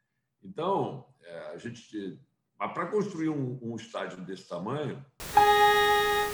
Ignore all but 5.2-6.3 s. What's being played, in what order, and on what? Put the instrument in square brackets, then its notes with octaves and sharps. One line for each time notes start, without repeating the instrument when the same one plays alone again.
[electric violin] G#4 A#6 [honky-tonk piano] G#5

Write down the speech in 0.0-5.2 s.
Então, é, a gente. Mas para construir um, um, estádio desse tamanho,